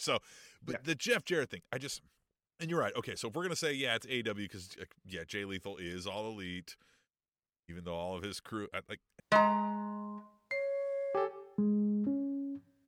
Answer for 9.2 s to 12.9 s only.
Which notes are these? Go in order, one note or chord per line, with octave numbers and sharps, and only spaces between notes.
G#3 A#5
C#5 C7
G4 A4 G#5
G#3
C#4